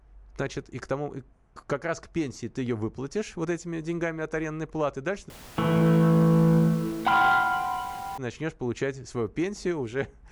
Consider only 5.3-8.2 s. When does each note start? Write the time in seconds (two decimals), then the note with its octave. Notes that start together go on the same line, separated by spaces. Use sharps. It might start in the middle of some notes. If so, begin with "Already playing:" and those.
5.58 E3 A3
7.07 F#5 G5 B5 C6 F6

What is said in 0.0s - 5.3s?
значит, и к тому, и как раз к пенсии ты ее выплатишь вот этими деньгами от арендной платы, дальше ты